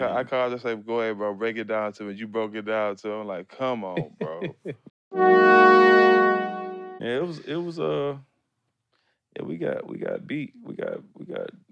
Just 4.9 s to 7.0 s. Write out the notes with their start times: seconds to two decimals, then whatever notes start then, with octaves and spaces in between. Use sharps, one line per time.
5.14 F#3 G#3 A#3 D#4 F#4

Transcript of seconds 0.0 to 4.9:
ca- I called and said, "Go ahead, bro, break it down to me." You broke it down to him. Like, "Come on, bro." yeah,